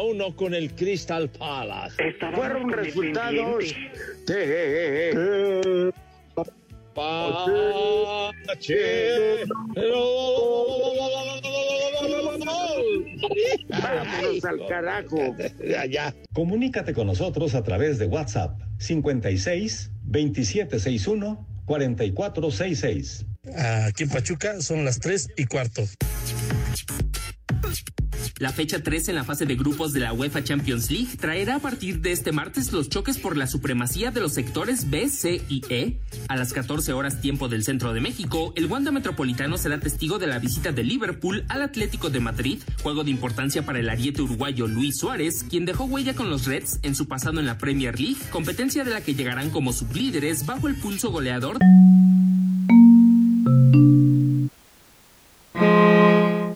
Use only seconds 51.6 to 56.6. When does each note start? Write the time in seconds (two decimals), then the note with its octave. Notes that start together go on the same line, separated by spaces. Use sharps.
51.61 F#3
52.70 A#3
53.46 C3
53.74 D4
55.55 F3 G#3